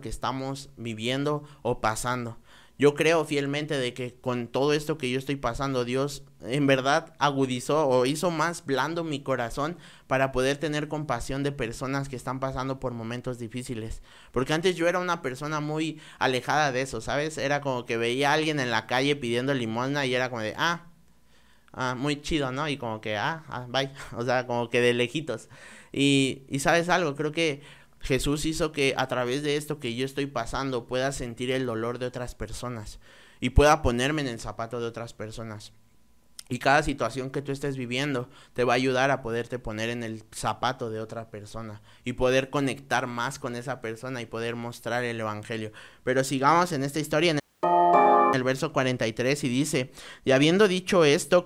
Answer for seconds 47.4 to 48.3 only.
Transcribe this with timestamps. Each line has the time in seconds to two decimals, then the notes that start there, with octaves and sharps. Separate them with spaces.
47.63 F3 D#5
47.93 G#3 C4 F4 D5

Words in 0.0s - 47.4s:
que estamos viviendo o pasando. Yo creo fielmente de que con todo esto que yo estoy pasando, Dios en verdad agudizó o hizo más blando mi corazón para poder tener compasión de personas que están pasando por momentos difíciles. Porque antes yo era una persona muy alejada de eso, ¿sabes? Era como que veía a alguien en la calle pidiendo limosna y era como de, ah, ah muy chido, ¿no? Y como que, ah, ah, bye. O sea, como que de lejitos. Y, y sabes algo, creo que Jesús hizo que a través de esto que yo estoy pasando pueda sentir el dolor de otras personas y pueda ponerme en el zapato de otras personas. Y cada situación que tú estés viviendo te va a ayudar a poderte poner en el zapato de otra persona y poder conectar más con esa persona y poder mostrar el Evangelio. Pero sigamos en esta historia en